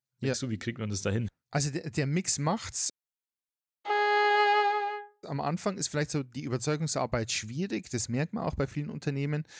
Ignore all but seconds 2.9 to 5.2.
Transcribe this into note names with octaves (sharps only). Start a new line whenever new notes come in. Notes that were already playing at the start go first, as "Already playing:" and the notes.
G#4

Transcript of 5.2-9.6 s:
Am Anfang ist vielleicht so die Überzeugungsarbeit schwierig. Das merkt man auch bei vielen Unternehmen.